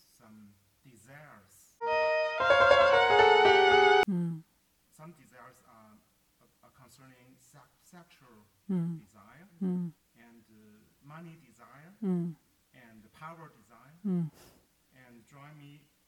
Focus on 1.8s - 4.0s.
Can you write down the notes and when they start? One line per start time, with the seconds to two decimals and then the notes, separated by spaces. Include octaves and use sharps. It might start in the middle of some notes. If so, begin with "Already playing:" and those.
Already playing: A#4
1.88 D#5
2.40 C5 F5
2.50 C#5
2.60 C5
2.71 C#5
2.80 C5
2.93 A#4 F#5
3.10 G#4
3.19 A4
3.45 G4
3.71 G#4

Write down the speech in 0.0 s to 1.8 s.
some desires.